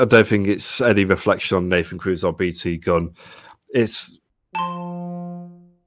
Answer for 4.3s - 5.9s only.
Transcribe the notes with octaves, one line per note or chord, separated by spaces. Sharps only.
F3 A5 C6